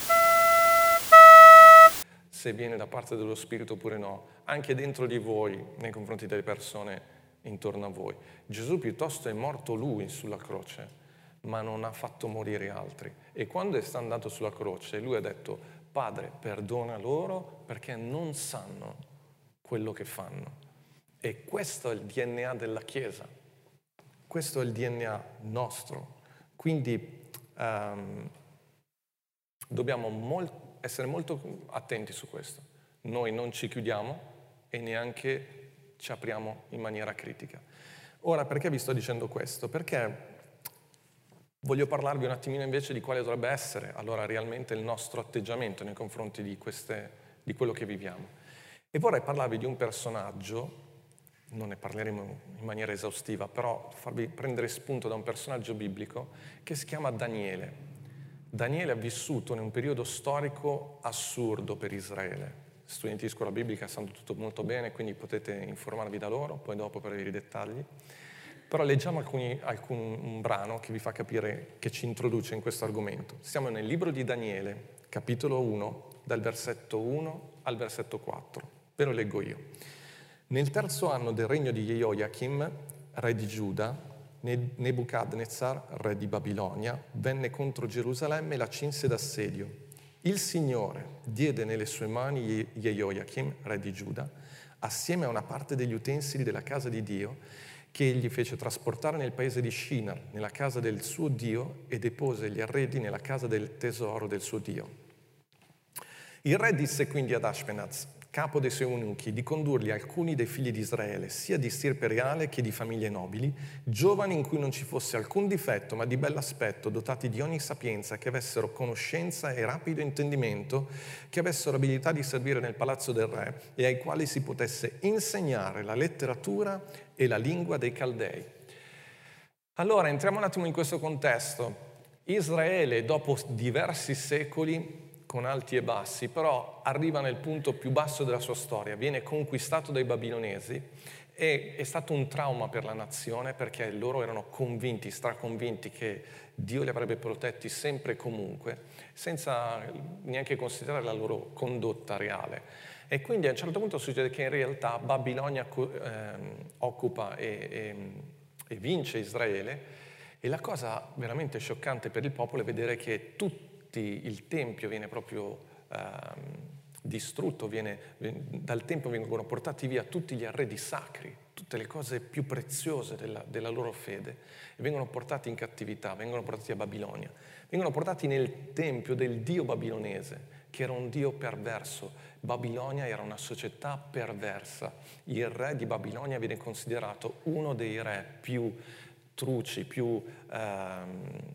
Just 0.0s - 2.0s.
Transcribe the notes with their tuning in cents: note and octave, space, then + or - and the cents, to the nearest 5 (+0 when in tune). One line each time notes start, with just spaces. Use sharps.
E5 +30
E5 -25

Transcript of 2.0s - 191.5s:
se viene da parte dello Spirito oppure no, anche dentro di voi, nei confronti delle persone intorno a voi. Gesù piuttosto è morto lui sulla croce, ma non ha fatto morire altri. E quando è andato sulla croce, lui ha detto, Padre, perdona loro perché non sanno quello che fanno. E questo è il DNA della Chiesa, questo è il DNA nostro. Quindi um, dobbiamo molt- essere molto attenti su questo. Noi non ci chiudiamo e neanche ci apriamo in maniera critica. Ora, perché vi sto dicendo questo? Perché voglio parlarvi un attimino invece di quale dovrebbe essere allora realmente il nostro atteggiamento nei confronti di, queste, di quello che viviamo. E vorrei parlarvi di un personaggio, non ne parleremo in maniera esaustiva, però farvi prendere spunto da un personaggio biblico che si chiama Daniele. Daniele ha vissuto in un periodo storico assurdo per Israele studenti di scuola biblica sanno tutto molto bene, quindi potete informarvi da loro, poi dopo per avere i dettagli. Però leggiamo alcuni, alcun, un brano che vi fa capire, che ci introduce in questo argomento. Siamo nel libro di Daniele, capitolo 1, dal versetto 1 al versetto 4. Ve lo leggo io. Nel terzo anno del regno di Jehoiachim, re di Giuda, Nebuchadnezzar, re di Babilonia, venne contro Gerusalemme e la cinse d'assedio il Signore diede nelle sue mani Jehoiachim, re di Giuda, assieme a una parte degli utensili della casa di Dio, che egli fece trasportare nel paese di Shinar, nella casa del suo Dio, e depose gli arredi nella casa del tesoro del suo Dio. Il re disse quindi ad Ashpenaz, capo dei suoi eunuchi, di condurgli alcuni dei figli di Israele, sia di stirpe reale che di famiglie nobili, giovani in cui non ci fosse alcun difetto, ma di bell'aspetto, dotati di ogni sapienza, che avessero conoscenza e rapido intendimento, che avessero abilità di servire nel palazzo del re e ai quali si potesse insegnare la letteratura e la lingua dei Caldei. Allora, entriamo un attimo in questo contesto. Israele, dopo diversi secoli, con alti e bassi, però arriva nel punto più basso della sua storia, viene conquistato dai babilonesi e è stato un trauma per la nazione perché loro erano convinti, straconvinti che Dio li avrebbe protetti sempre e comunque, senza neanche considerare la loro condotta reale. E quindi a un certo punto succede che in realtà Babilonia eh, occupa e, e, e vince Israele e la cosa veramente scioccante per il popolo è vedere che tutti tutti, il Tempio viene proprio ehm, distrutto, viene, dal Tempio vengono portati via tutti gli arredi sacri, tutte le cose più preziose della, della loro fede, e vengono portati in cattività, vengono portati a Babilonia, vengono portati nel Tempio del Dio babilonese, che era un Dio perverso. Babilonia era una società perversa. Il re di Babilonia viene considerato uno dei re più truci, più ehm,